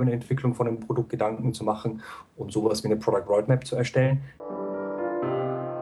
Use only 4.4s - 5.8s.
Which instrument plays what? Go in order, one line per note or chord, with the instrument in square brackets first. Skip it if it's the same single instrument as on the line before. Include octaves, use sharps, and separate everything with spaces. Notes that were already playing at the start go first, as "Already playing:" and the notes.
Already playing: [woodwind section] D3 E3
[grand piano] G3
A#4
F4
[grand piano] C3 [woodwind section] D#3 F3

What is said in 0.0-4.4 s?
eine Entwicklung von einem Produkt Gedanken zu machen und sowas wie eine Product Roadmap zu erstellen.